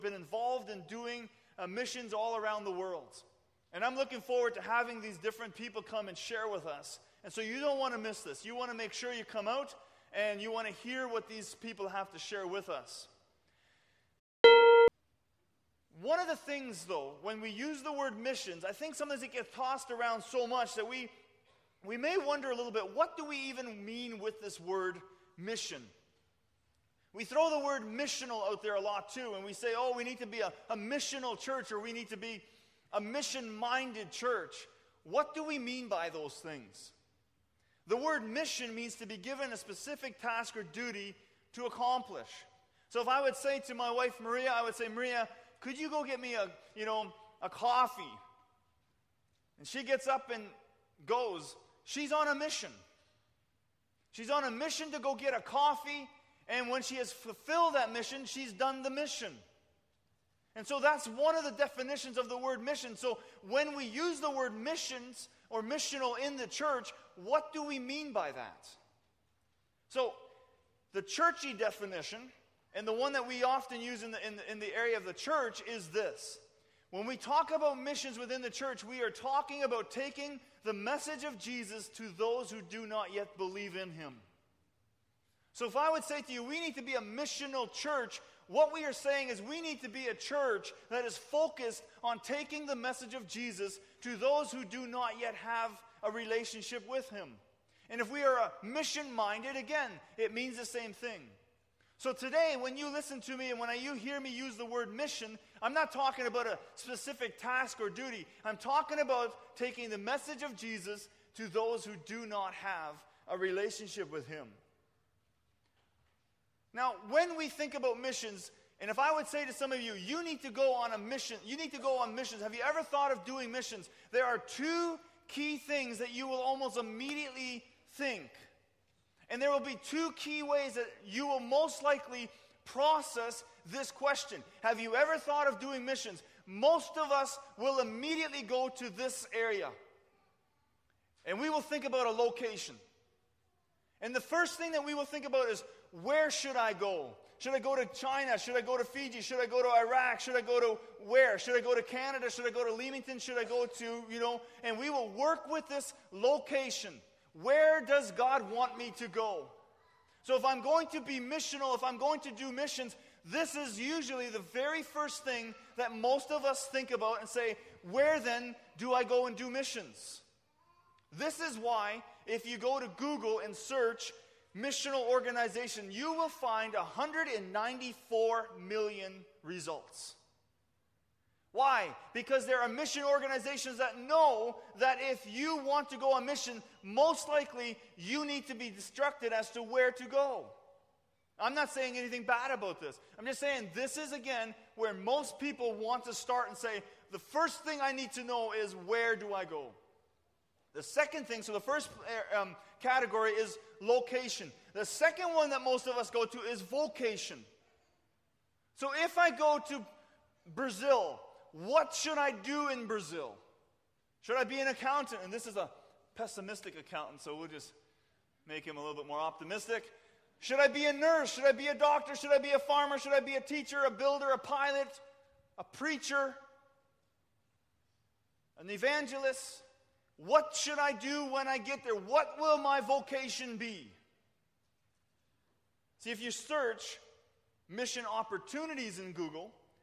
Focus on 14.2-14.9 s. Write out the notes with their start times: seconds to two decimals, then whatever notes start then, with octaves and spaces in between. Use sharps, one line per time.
14.44 A#4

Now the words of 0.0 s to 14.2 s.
been involved in doing uh, missions all around the world. And I'm looking forward to having these different people come and share with us and so you don't want to miss this. You want to make sure you come out and you want to hear what these people have to share with us.